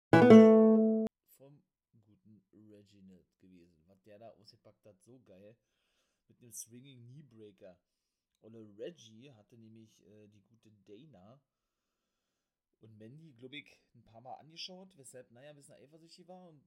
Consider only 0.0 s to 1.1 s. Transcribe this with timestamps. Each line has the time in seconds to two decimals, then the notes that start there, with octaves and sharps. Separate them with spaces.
0.13 E3
0.22 B3
0.30 A3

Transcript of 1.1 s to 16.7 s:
vom guten Reginald gewesen. Was der da ausgepackt hat, so geil. Mit einem Swinging Kneebreaker. Und Reggie hatte nämlich äh, die gute Dana und Mandy, glaube ich, ein paar Mal angeschaut, weshalb naja ein bisschen eifersüchtig war und